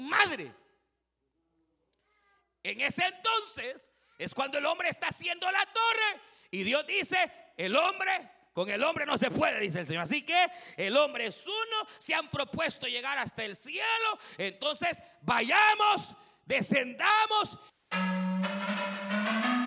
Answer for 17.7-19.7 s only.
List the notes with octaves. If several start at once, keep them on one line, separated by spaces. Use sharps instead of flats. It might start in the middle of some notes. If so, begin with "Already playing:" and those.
F#3
G3
G3
G#3
G3
G3
G#3
A3
B3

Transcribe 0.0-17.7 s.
madre. En ese entonces es cuando el hombre está haciendo la torre y Dios dice, el hombre con el hombre no se puede, dice el Señor. Así que el hombre es uno, se han propuesto llegar hasta el cielo. Entonces vayamos, descendamos